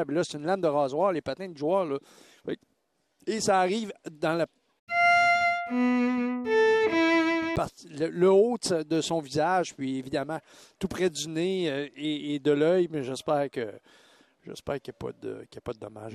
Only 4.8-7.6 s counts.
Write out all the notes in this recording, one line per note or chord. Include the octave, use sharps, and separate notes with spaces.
F5
B3
A4
E4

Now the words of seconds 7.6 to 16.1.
le, haut de son visage, puis évidemment, tout près du nez euh, et, et de l'œil, mais j'espère que j'espère qu'il n'y a, pas de- qu'il y a pas de dommages.